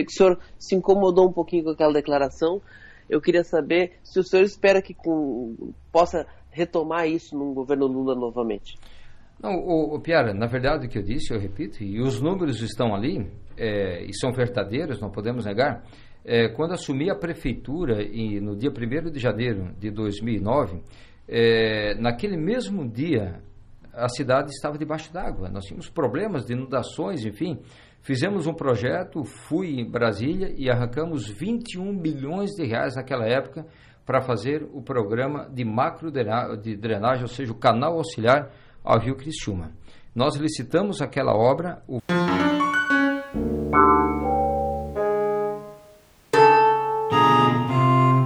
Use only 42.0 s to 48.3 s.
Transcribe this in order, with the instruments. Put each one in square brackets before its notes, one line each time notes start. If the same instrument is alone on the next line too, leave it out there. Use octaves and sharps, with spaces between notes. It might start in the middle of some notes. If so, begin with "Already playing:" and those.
[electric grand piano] F3
F#2
D4
C#6
F#6
C#4
[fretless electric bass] D2 A#3
[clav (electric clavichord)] D3 [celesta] D#4 G4 C#7
[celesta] B4 C#5 G5
[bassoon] G#3 [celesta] D#5
[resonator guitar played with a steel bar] C#3 A4
[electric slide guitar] B2 D3 F4 [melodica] G#4 A#5
[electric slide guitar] C3 [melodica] F4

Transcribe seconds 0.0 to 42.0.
que o senhor se incomodou um pouquinho com aquela declaração. Eu queria saber se o senhor espera que com, possa retomar isso num governo Lula novamente. Não, o, o Piara, na verdade o que eu disse, eu repito, e os números estão ali, é, e são verdadeiros, não podemos negar. É, quando assumi a prefeitura e no dia 1 de janeiro de 2009, é, naquele mesmo dia a cidade estava debaixo d'água. Nós tínhamos problemas de inundações, enfim. Fizemos um projeto, fui em Brasília e arrancamos 21 bilhões de reais naquela época para fazer o programa de macro de drenagem, ou seja, o canal auxiliar ao Rio Criciúma. Nós licitamos aquela obra, o